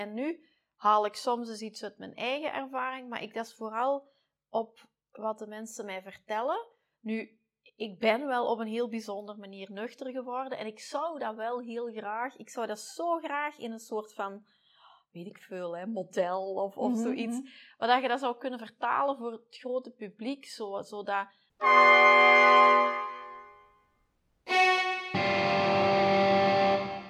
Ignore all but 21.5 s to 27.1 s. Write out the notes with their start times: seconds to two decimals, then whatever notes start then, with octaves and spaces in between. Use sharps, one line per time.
21.63 B3 F#4 G#4 D5 C6
24.49 F#4
25.15 G3 F4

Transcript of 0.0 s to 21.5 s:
En nu haal ik soms eens iets uit mijn eigen ervaring, maar ik is vooral op wat de mensen mij vertellen. Nu, ik ben wel op een heel bijzondere manier nuchter geworden en ik zou dat wel heel graag, ik zou dat zo graag in een soort van weet ik veel, hè, model of, of Mhm, zoiets. mhm. Maar dat je dat zou kunnen vertalen voor het grote publiek, zo, zodat